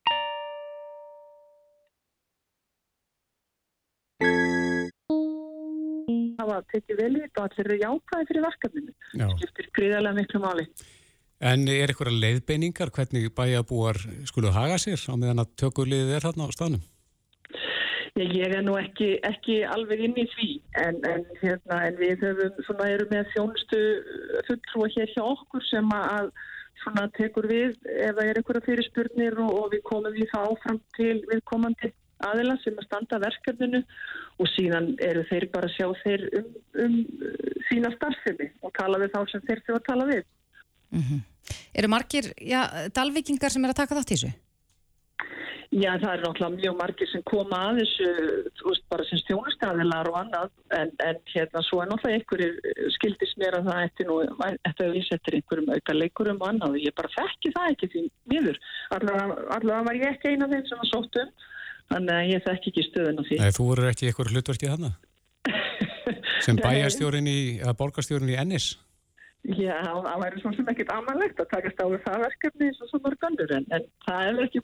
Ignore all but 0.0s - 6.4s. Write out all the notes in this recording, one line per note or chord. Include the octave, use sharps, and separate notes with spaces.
D5 A#5
F2 A4 G#6 B6
D#4
A#3